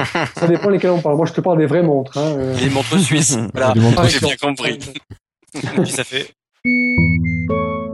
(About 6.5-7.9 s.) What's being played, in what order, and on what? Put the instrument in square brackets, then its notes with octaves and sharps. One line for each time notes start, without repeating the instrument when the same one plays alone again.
[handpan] B3 [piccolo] C#7
[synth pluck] F2 G#2 E3
[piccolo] C7
[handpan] A3 A4 C#5 [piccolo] C#6